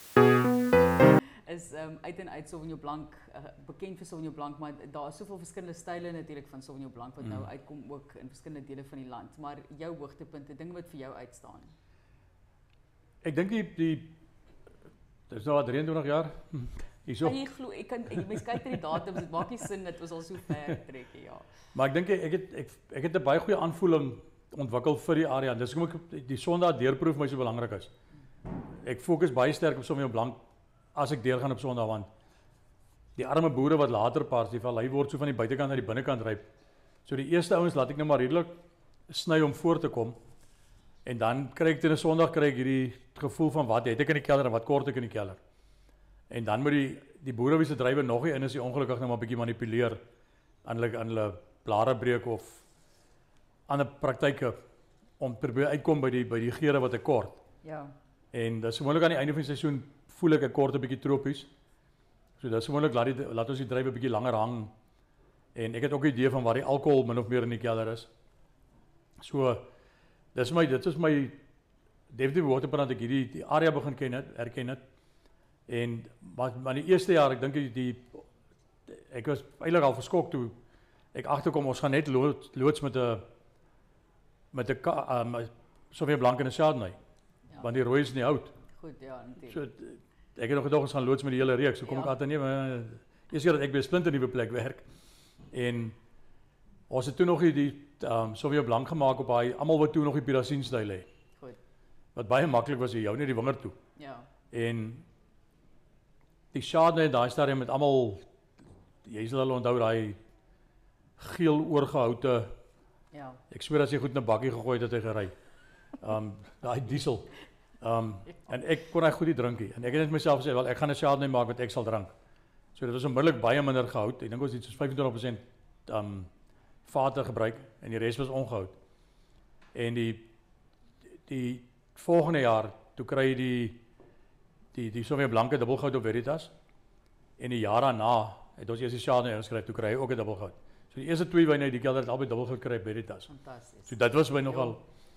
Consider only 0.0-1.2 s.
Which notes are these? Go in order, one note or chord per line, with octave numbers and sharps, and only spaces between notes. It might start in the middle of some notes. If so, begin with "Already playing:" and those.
B2 G#4
B3
F2 B4
C3 D#3 G3 C5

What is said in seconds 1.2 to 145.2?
is um, uit en uit Sauvignon Blanc uh, bekend vir Sauvignon Blanc, maar daar is soveel verskillende style natuurlik van Sauvignon Blanc wat mm. nou uitkom ook in verskillende dele van die land. Maar jou hoogtepunte, dinge wat vir jou uitstaan. Ek dink die die dis nou al 23 jaar. Hierso. Kan jy glo ek kan ek mens kyk na die datums, dit maak nie sin dat ons al so ver trek ja. Maar ek dink ek het ek ek het 'n baie goeie aanvoeling ontwikkel vir die area. Dis hoekom ek die Sondag deurproef my so belangrik is. Ek fokus baie sterk op sommer blank as ek deurgaan op Sondag want die arme boere wat later pas, die vallei word so van die buitekant na die binnekant ryp. So die eerste ouens laat ek nou maar redelik sny om voor te kom. En dan kry ek teen 'n Sondag kry ek hierdie gevoel van wat het ek in die kelder en wat kort ek in die kelder. En dan moet die die boere wie se drywe nog nie in is, die ongelukkig nou maar bietjie manipuleer aan hulle aan hulle blare breek of ander praktyke om probeer uitkom by die by die geure wat ek kort. Ja. En dis gewoonlik aan die einde van die seisoen voel ek ek kort 'n bietjie tropies. So dis gewoonlik laat die laat ons die drywe bietjie langer hang. En ek het ook 'n idee van waar die alkohol min of meer in die kelder is. So dis my dit is my definitief waterbrand ek hierdie die area begin ken het, erken het. En maar maar die eerste jaar, ek dink die, die ek was eintlik al verskok toe ek agterkom ons gaan net loods, loods met 'n met 'n um, soveel blank in 'n Chardonnay. Ja. Want die rooi is nie oud. Goed, ja, natuurlik. So ek het nog gedoog ons gaan loods met die hele reeks. So kom ja. ek altyd nie maar eers keer dat ek by 'n splinter nuwe plek werk. En ons het toe nog die ehm um, soveel blank gemaak op daai almal wat toe nog die Pirasien styl hê. Goed. Wat baie maklik was jy jou net die wingerd toe. Ja. En die Chardonnay daai stadium met almal jy sal hulle onthou daai geel oorgehoute ja ek swer as jy goed 'n bakkie gegooi het het hy gery um daai diesel um en ek kon hy goed die drinkie en ek het net myself gesê wel ek gaan 'n Chardonnay maak wat ek sal drink so dit was onmiddellik baie minder gehout ek dink ons het so 25% um vater gebruik en die res was ongehout en die die volgende jaar toe kry die die die sommer blanke dubbelgoud op Veritas. En die jaar daarna het ons eers die Chardonnay ingeskryf, toe kry hy ook 'n dubbelgoud. So die eerste twee wyne uit die kelder het albei dubbelgoud kry by Veritas. Fantasties. So dit was my nogal